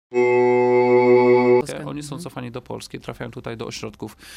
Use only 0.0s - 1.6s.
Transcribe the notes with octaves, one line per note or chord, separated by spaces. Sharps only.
B2